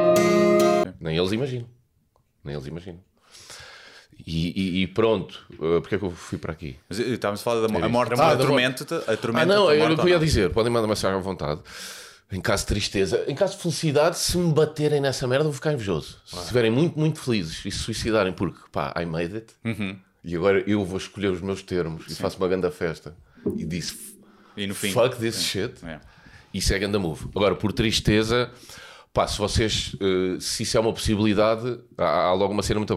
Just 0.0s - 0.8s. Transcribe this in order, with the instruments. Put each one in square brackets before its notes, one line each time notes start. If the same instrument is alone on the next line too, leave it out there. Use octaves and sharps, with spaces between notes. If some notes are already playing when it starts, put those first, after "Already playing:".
Already playing: [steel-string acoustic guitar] F3 [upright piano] D#5
[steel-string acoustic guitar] G#3
F3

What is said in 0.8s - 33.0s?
Nem eles imaginam. Nem eles imaginam. E, e- e pronto, uh, porque é que eu fui para aqui? Mas, eh, Estávamos a falar da a morte, Ah, a tormenta, a Ah, tormenta. não, a eu não ia não? dizer, podem mandar mensagem à vontade. Em caso de tristeza, em caso de felicidade, se me baterem nessa merda, eu vou ficar invejoso. Se estiverem muito, muito felizes e se suicidarem porque, pá, I made it, Uhum. e agora eu vou escolher os meus termos e faço uma grande festa e disse E no fim. fuck this shit, É. isso é grande move. Agora, por tristeza, pá, se vocês, eh, se isso é uma possibilidade, há, há logo uma cena muito